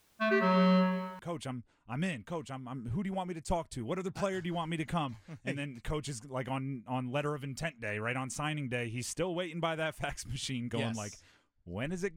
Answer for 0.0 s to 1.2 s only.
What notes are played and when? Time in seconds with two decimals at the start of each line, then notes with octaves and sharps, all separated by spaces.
0.21 A3
0.31 G4
0.41 F#3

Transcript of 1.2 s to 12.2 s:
Coach, I'm I'm in. Coach, I'm I'm. Who do you want me to talk to? What other player do you want me to come? And then coach is like on on letter of intent day, right on signing day, he's still waiting by that fax machine, going Yes. like, when is it?